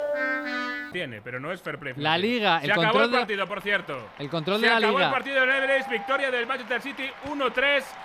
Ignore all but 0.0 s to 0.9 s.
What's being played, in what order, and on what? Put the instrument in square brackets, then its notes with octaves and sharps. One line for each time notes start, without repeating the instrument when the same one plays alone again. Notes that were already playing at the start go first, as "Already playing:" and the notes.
Already playing: [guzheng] D4
[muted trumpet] C4
B3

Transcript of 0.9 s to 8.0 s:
que tiene, pero no es fair play. La liga, Se el acabó control el de- partido, por cierto. El control Se de la acabó liga. el partido del Everest, victoria del Manchester City 1-3.